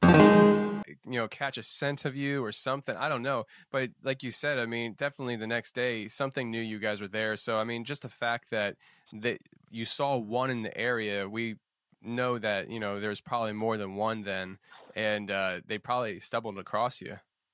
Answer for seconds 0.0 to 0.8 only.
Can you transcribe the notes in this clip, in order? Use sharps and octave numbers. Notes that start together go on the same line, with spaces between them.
F2
F3
D#3
G#3